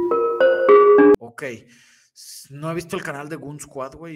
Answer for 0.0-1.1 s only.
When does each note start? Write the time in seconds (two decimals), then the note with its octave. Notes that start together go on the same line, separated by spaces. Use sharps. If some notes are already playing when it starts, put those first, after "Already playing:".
Already playing: F4
0.11 A#4
0.41 C5
0.69 G#4
0.98 D4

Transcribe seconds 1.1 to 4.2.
Ok. No he visto el canal de Goon Squad, güey.